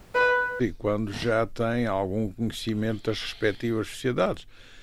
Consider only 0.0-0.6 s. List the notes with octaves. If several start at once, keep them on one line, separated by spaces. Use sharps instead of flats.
B4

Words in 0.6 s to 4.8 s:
e quando já tem algum conhecimento das respectivas sociedades.